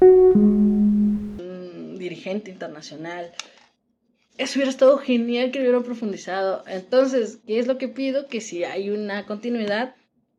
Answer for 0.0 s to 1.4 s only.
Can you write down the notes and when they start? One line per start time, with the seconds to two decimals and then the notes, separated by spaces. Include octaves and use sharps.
0.02 F#4
0.35 G#3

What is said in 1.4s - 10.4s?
dirigente internacional. Eso hubiera estado genial que hubiera profundizado. Entonces, ¿qué es lo que pido? Que si hay una continuidad,